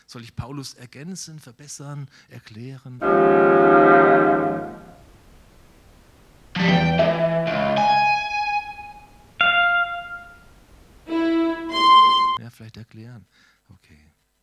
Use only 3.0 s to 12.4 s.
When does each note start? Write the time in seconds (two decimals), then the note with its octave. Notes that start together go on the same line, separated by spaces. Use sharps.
3.01 D#2 G#2 F3 C#4 D#4
6.56 F3 G3
6.69 E2 G5
6.99 E3 E5
7.47 C#2
7.78 G#5
9.41 F5
11.09 E4
11.72 C6